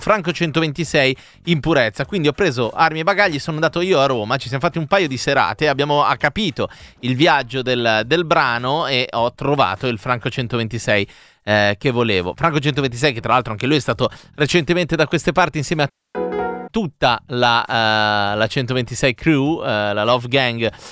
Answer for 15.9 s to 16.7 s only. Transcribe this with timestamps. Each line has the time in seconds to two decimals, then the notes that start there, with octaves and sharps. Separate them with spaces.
16.15 F#3 B3 E4 G#4 B4
16.32 G#4
16.39 F#4 A#4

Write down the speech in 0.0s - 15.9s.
Franco 126 126 in purezza. Quindi ho preso armi e bagagli, sono andato io a Roma, ci siamo fatti un paio di serate, abbiamo capito il viaggio del, del brano e ho trovato il Franco 126 eh, che volevo. Franco 126, che tra l'altro anche lui è stato recentemente da queste parti insieme a